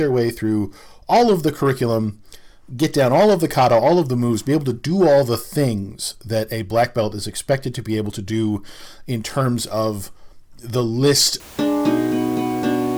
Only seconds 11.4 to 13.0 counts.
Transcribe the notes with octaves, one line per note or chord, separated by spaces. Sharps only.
G#3 D4
B2 D#4
B3
B3
B2 D4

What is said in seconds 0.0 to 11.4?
their way through all of the curriculum, get down all of the kata, all of the moves, be able to do all the things that a black belt is expected to be able to do in terms of the list